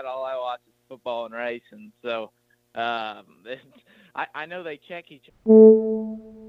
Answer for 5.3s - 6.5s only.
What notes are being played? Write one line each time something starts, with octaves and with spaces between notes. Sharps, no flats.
A3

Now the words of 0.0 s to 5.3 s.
all I watch is football and racing. So, um, I, I know they check each